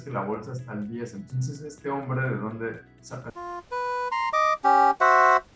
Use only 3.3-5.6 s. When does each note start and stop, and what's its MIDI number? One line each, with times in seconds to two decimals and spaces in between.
3.36 3.59 65
3.71 4.08 71
4.12 4.29 82
4.12 4.29 84
4.33 4.53 75
4.33 4.53 86
4.64 4.91 61
4.64 4.91 67
5.01 5.37 66
5.01 5.37 72
5.01 5.37 76
5.01 5.37 78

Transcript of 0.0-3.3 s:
que la bolsa está al 10%. Entonces este hombre de dónde saca